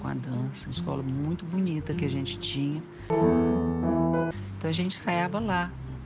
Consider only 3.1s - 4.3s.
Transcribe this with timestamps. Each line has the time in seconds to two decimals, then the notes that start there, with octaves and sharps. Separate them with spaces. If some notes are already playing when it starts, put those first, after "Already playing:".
Already playing: E3 A4
3.21 E2
3.51 E2
3.83 E3
4.13 B4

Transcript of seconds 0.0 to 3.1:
Com a dança, escola muito bonita que a gente tinha.